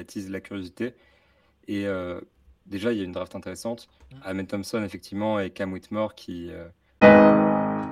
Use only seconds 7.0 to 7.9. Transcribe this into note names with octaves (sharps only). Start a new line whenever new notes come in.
G#1 G#2 D#3 G#3 B4 D#5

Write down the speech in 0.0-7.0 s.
attisent la curiosité. Et euh, déjà, il y a une draft intéressante. Mmh. Amen Thompson, effectivement, et Cam Whitmore qui, euh,